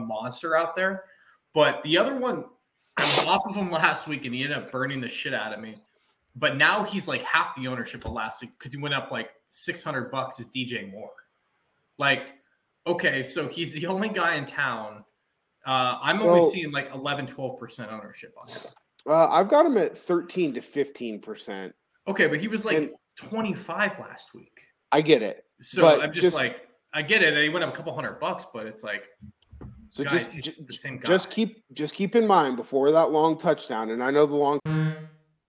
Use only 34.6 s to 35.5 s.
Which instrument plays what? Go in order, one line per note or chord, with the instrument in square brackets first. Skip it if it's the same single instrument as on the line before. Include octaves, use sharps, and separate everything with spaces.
[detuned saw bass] D#3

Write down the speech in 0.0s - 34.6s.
monster out there. But the other one, I was off of him last week and he ended up burning the shit out of me. But now he's like half the ownership of last week because he went up like 600 bucks as DJ Moore. Like, okay, so he's the only guy in town. Uh, I'm only seeing like 11, 12% ownership on him. Uh, I've got him at thirteen to fifteen percent. Okay, but he was like And- 25 last week. I get it. So I'm just, just- like, I get it. And he went up a couple hundred bucks, but it's like, So guys, just just, the same guy. just keep just keep in mind before that long touchdown, and I know the long